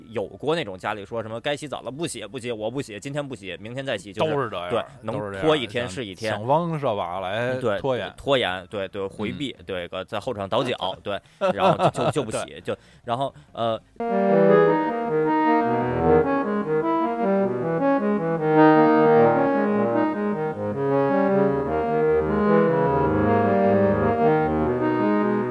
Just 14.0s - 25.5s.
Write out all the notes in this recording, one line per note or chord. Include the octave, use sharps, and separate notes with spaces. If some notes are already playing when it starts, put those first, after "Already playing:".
Already playing: A#3
G3
E3
G#4
D#4
A#3
D#3
D#4
A#3
B2
E2
D#3
C#4
G#3
D#3
E4
A#3
G3
B2
E3
C#4
G#3
E3
D#3
D#4
A#3
D#3
A#2
C#4
G#3
A#2
D#4
G#3
D#3
G#2
C#3
C#4
G3
C#3
D#2
A#3
D#3
D#2
G#3
E3
C#3
D#2
G#2
A#3
G3
G#2
D#2
A#3
D#3
D#2
B2
D#4
G#3
B2